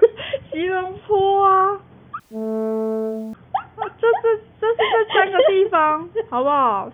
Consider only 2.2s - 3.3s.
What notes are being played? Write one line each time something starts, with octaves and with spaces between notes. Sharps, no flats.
A3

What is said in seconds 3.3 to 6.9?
这这这是这三个地方，好不好？